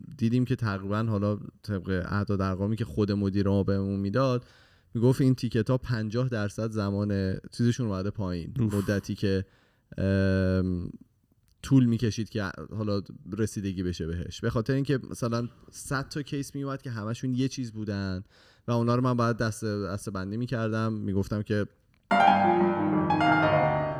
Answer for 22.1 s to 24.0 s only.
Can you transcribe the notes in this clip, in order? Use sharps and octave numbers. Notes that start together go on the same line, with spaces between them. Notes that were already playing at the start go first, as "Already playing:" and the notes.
G2 F5
G5
G2 G#5
F3
G2
D#3
F2
D#3 G#5
F5
C3
F5
D2 D#5
C3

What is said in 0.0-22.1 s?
دیدیم که تقریبا حالا طبق اعداد ارقامی که خود مدیر ما بهمون می‌داد می‌گفت این تیکت ها 50 درصد زمان چیزشون اومده پایین. مدتی که طول می‌کشید که حالا رسیدگی بشه بهش. به خاطر اینکه مثلا 100 تا کیس میومد که همشون یه چیز بودن و اونا رو من باید دست دسته بندی می‌کردم. می‌گفتم که